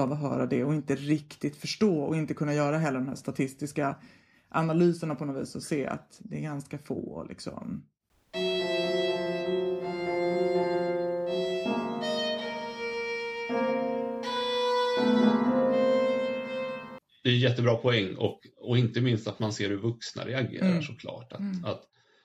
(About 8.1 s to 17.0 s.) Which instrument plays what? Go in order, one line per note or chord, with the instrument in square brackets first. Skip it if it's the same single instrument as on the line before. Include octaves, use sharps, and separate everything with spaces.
[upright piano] F#3 [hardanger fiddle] E5
[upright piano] F3
F#3
F3
F#3
[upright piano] F3 [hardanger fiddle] F5
[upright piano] F3
F#3
F3
[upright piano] F#3 [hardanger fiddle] E5
[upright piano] G#3 A#3
[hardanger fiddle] D#5
A#4
[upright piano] A#3 C4
[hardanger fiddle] B4
[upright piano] A3 B3
G#3 A#3
A#3 C4
[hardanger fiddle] C5
C5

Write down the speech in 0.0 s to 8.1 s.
av att höra det och inte riktigt förstå och inte kunna göra heller de här statistiska analyserna på något vis och se att det är ganska få liksom